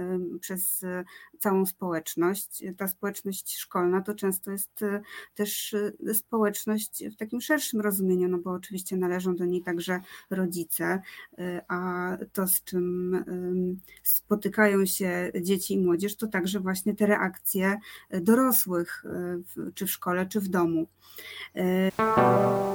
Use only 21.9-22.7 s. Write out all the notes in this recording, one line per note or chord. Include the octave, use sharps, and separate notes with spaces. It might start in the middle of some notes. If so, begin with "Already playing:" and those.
A3
B2 G3